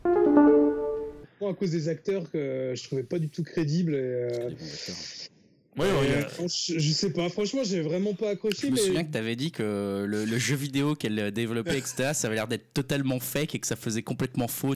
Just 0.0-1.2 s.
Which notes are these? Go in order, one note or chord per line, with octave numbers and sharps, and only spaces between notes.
F4
G#4
D4
D4
A4